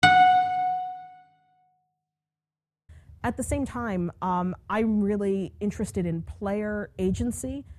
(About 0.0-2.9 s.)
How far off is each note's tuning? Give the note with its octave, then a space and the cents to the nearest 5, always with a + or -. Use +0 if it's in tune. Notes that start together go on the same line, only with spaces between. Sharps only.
F#5 -10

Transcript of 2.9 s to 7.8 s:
At the same time, um, I'm really interested in player agency